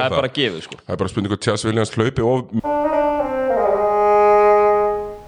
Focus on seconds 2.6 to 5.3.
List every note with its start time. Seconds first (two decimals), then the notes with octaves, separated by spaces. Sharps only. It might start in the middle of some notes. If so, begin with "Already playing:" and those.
2.64 D4
2.84 D#4
2.92 D4
3.21 C4
3.50 A#3
3.57 G#3
3.66 G3
3.74 G#3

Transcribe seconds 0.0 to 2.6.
er það. bara gefið sko. Það er bara spurning hvort Tjás Viljans hlaupi of